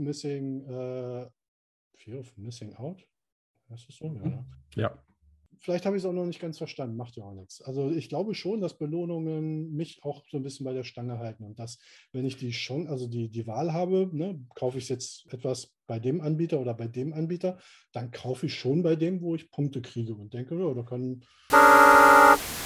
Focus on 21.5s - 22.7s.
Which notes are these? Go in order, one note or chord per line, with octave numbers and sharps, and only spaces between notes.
C#4 D4 G#4 A#4